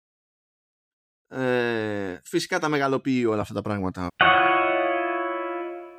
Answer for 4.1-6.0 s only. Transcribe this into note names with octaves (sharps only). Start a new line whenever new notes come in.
E4 F4 C#5 D#5 F#5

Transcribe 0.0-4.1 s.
Ε, φυσικά τα μεγαλοποιεί όλα αυτά τα πράγματα.